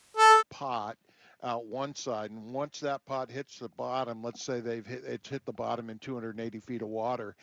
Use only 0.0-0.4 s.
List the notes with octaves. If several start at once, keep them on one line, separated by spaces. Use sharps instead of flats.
A4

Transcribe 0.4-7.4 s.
pot out one side, and once that pot hits the bottom, let's say they've hit it's hit the bottom in 280 feet of water,